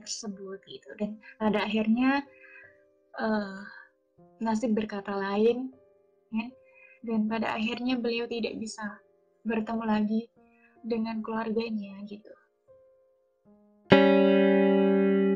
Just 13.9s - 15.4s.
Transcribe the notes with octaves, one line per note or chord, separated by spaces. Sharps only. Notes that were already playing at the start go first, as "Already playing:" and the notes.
G3 C#4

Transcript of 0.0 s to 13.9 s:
tersebut gitu. Dan pada akhirnya uh, nasib berkata lain ya, dan pada akhirnya beliau tidak bisa bertemu lagi dengan keluarganya gitu